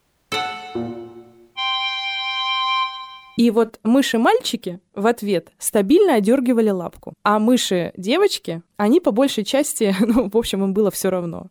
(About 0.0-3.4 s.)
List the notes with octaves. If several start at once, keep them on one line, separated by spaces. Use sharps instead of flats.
A4 F#5
A#2
G5 C6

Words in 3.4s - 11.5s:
И вот мыши-мальчики в ответ стабильно одергивали лапку. А мыши-девочки Они по большей части, ну, в общем, им было все равно.